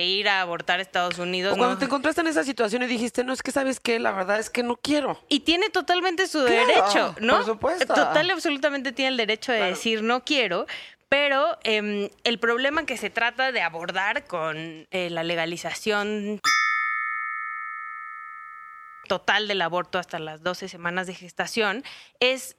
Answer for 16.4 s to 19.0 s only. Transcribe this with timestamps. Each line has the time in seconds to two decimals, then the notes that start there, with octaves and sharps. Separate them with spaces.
16.44 D#6 E6 A6 A#6 C7 C#7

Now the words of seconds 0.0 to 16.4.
ir a abortar a Estados Unidos, O cuando no- te encontraste en esa situación y dijiste, no, es que sabes qué, la verdad es que no quiero. y tiene totalmente su Claro, derecho, ¿no? por supuesto. Total y absolutamente tiene el derecho de Claro. decir no quiero. Pero em, el problema que se trata de abordar con eh, la legalización